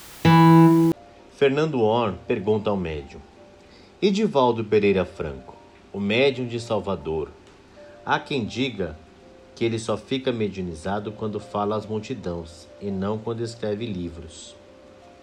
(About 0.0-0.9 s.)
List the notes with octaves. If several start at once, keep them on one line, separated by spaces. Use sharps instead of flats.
E3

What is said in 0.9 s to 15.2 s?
Fernando Orn pergunta ao médium: Edivaldo Pereira Franco, o médium de Salvador, há quem diga que ele só fica mediunizado quando fala às multidões e não quando escreve livros.